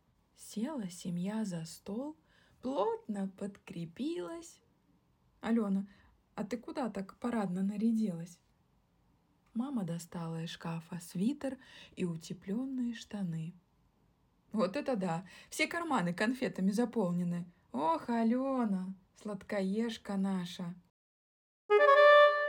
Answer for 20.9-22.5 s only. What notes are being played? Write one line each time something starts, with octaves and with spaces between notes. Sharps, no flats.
G#4
D5
C#5
D5